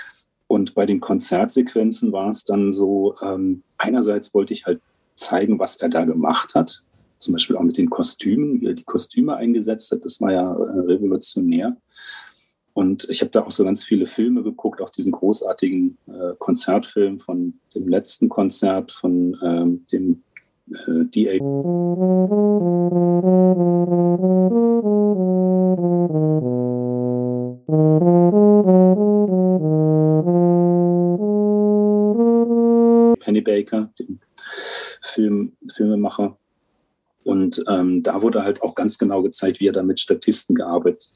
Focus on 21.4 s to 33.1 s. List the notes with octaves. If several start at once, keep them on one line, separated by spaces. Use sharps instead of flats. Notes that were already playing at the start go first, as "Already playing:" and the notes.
Already playing: C#3
F3
F#3
G#3
F3
F3
F#3
F3
F3
F#3
A#3
G#3
F#3
F3
D#3
B2
D#3
F3
G#3
F#3
G#3
F#3
D#3
F3
G#3
A#3
A#3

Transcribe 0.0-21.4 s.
Und bei den Konzertsequenzen war es dann so, ähm, einerseits wollte ich halt zeigen, was er da gemacht hat, zum Beispiel auch mit den Kostümen, wie er die Kostüme eingesetzt hat, das war ja äh, revolutionär. Und ich habe da auch so ganz viele Filme geguckt, auch diesen großartigen äh, Konzertfilm von dem letzten Konzert von ähm, dem äh, D.A.